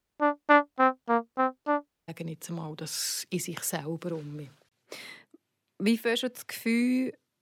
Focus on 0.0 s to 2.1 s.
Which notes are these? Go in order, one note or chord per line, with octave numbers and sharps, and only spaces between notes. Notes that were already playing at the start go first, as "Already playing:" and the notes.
D4
D4
C4
A#3
C4
D4